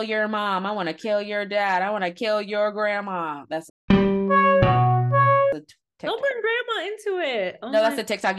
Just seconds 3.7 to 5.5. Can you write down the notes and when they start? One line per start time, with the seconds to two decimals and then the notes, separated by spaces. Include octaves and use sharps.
3.90 G3
4.30 C#5
4.62 B2 F#4
5.13 C#5